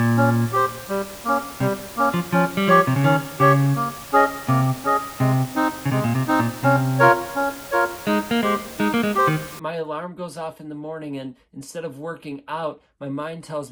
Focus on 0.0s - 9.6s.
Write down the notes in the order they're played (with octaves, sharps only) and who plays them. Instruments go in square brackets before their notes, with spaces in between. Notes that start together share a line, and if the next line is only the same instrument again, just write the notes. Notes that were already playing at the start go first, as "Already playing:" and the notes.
Already playing: [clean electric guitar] A#2
[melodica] C#4
G4 C5
G3
A#3 C#4
[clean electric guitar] C3 [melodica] G3
[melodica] A#3 C#4
[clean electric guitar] F3
[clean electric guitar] F3 [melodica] C#4
[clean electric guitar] G3
[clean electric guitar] F3 [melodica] G4 C#5
[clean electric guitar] C3
C#3
[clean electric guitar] D#3 [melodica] C#4
[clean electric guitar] C#3 [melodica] G4 C#5
[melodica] A#3
C#4 G#4 D#5
[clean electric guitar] C3 [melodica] A#3
[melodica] C#4 G#4 D#5
[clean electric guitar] C3 [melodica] G#3
[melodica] C4 D#4
[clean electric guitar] C#3
[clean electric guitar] C3 [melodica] G#3
[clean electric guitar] A#2
C3
[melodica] C4 D#4
[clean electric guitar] A#2
[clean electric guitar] C3 [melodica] C#4
[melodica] F4 A#4 C#5
C#4
F4 A#4 C#5
[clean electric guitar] G#3 [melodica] D#4
[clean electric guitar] A#3
[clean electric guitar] G#3 [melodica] G4 C5
[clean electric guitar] G#3 [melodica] D#4
[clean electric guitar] A#3
G#3
[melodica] G4 C5
[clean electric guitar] D#3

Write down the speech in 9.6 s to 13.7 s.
My alarm goes off in the morning and instead of working out, my mind tells